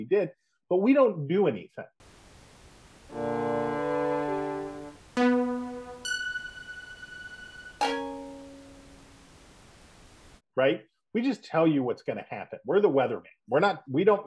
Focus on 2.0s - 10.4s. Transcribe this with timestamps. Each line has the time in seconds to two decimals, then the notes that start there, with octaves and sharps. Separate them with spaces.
3.13 A#2 D3
3.76 B4
4.28 G4
5.17 B3
6.05 F#6
7.81 C#4 A#4 G#5